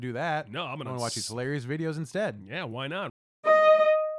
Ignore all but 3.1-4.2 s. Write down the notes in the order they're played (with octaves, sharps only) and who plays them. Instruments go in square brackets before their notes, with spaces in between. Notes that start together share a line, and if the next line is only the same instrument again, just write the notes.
[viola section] D#5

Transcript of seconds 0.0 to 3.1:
to do that. No, I'm gonna to watch these hilarious videos instead. Yeah, why not?